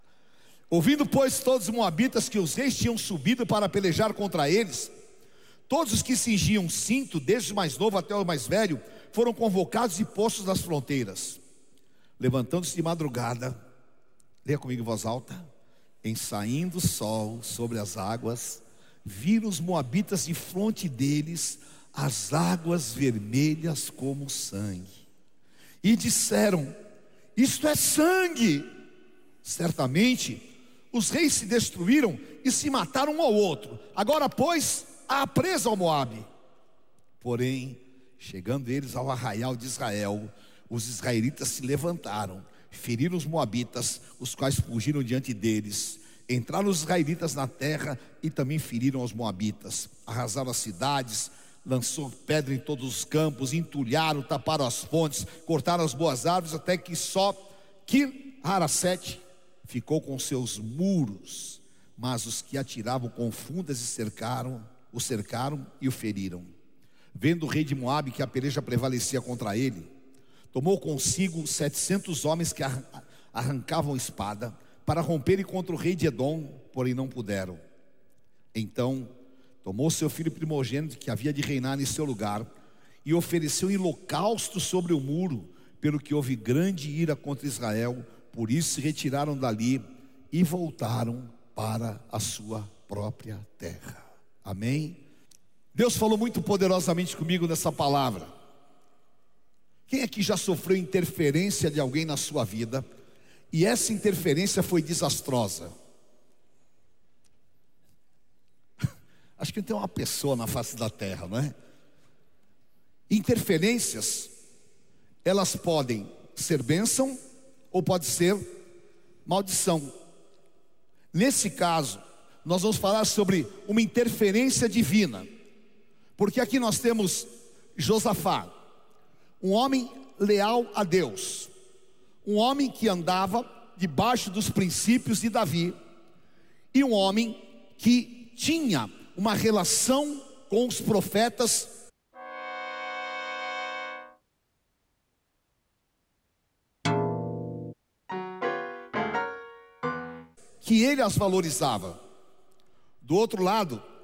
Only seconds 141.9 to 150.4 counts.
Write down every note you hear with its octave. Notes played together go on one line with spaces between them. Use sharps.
B3 D#4 C5 C#5 F#5
E2 A#2 D4 E5
F#3 A#5
B3 F4 G4 B4 C#5
D2 A2 G#3 A3 F5
A#4 C#5 F#5 A#5 F6
E2 B3 C6 D6 F#6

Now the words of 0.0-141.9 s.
Ouvindo, pois, todos os moabitas que os reis tinham subido para pelejar contra eles, todos os que cingiam cinto, desde o mais novo até o mais velho, foram convocados e postos nas fronteiras. Levantando-se de madrugada, leia comigo em voz alta, em saindo o sol sobre as águas, viram os moabitas de fronte deles as águas vermelhas como sangue. E disseram: Isto é sangue. Certamente os reis se destruíram e se mataram um ao outro. Agora, pois, há presa ao Moabe. Porém, chegando eles ao arraial de Israel, os israelitas se levantaram, feriram os moabitas, os quais fugiram diante deles Entraram os israelitas na terra e também feriram os moabitas, arrasaram as cidades, lançou pedra em todos os campos, entulharam, taparam as fontes, cortaram as boas árvores, até que só que Harasete ficou com seus muros, mas os que atiravam com fundas e cercaram, o cercaram e o feriram. Vendo o rei de Moabe que a peleja prevalecia contra ele, tomou consigo setecentos homens que arrancavam espada, para romperem contra o rei de Edom, porém não puderam. Então tomou seu filho primogênito, que havia de reinar em seu lugar, e ofereceu em holocausto sobre o muro, pelo que houve grande ira contra Israel, por isso se retiraram dali e voltaram para a sua própria terra. Amém? Deus falou muito poderosamente comigo nessa palavra. Quem aqui já sofreu interferência de alguém na sua vida e essa interferência foi desastrosa? Acho que tem uma pessoa na face da terra, não é? Interferências, elas podem ser bênção ou pode ser maldição. Nesse caso, nós vamos falar sobre uma interferência divina, porque aqui nós temos Josafá, um homem leal a Deus, um homem que andava debaixo dos princípios de Davi, e um homem que tinha uma relação com os profetas